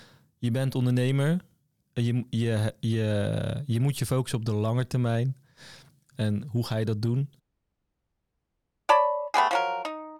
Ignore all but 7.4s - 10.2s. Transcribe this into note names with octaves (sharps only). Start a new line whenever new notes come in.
C#5 D5 A5 B5
A3 B3 G4 G#4
F3 F#3 A#4
D#4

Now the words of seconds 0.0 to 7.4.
Je bent ondernemer. je, je, je, je moet je focussen op de lange termijn. En hoe ga je dat doen?